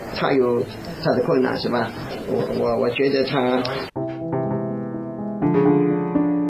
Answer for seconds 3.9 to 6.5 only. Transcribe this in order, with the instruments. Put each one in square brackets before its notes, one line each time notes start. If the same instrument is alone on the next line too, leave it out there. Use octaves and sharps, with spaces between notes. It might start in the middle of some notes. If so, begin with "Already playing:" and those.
[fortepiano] C3 [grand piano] E4
[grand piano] E3
[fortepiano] C3
[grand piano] G#3
[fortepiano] C3
[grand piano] B3
E4
G#3
[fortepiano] D3 [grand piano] F3
[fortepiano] C#3
[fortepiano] D3 [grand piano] F4
[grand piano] D4
D4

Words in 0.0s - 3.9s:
他有他的困难是吧？我我我觉得他